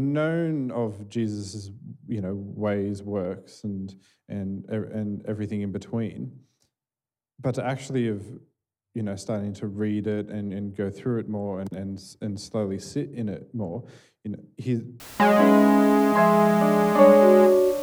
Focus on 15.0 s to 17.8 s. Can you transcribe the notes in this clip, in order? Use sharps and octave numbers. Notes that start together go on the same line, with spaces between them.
F#3 G#3 G#4
C#4 D#4 E4 B4
F3 E5 G#5 C6
D4
G3 D4 C#5
F#4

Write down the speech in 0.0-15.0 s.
known of Jesus's, you know, ways, works, and and and everything in between, but to actually have you know, starting to read it and, and go through it more and, and and slowly sit in it more, you know, his